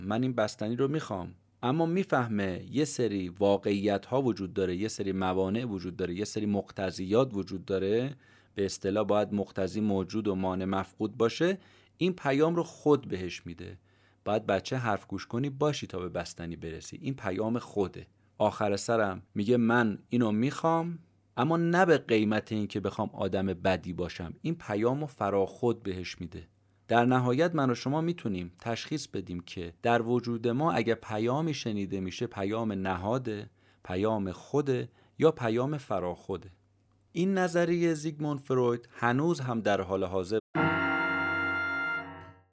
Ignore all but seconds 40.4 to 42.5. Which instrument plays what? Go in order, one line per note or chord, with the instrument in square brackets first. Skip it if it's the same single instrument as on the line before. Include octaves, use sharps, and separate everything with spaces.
[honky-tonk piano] F#2 D#3 E3 [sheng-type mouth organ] F5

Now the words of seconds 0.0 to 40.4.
من این بستنی رو می‌خوام اما می‌فهمه یه سری واقعیت ها وجود داره یه سری موانع وجود داره یه سری مقتضیات وجود داره به اصطلاح باید مقتضی موجود و مانع مفقود باشه. این پیام رو خود بهش میده. باید بچه حرف گوش کنی باشی تا به بستنی برسی. این پیام خوده. آخر سرم میگه من اینو می‌خوام اما نه به قیمت این که بخوام آدم بدی باشم. این پیام رو فرا خود بهش میده. در نهایت من و شما می‌تونیم تشخیص بدیم که در وجود ما اگه پیامی شنیده میشه پیام نهاده پیام خوده یا پیام فراخوده. این نظریه زیگموند فروید هنوز هم در حال حاضر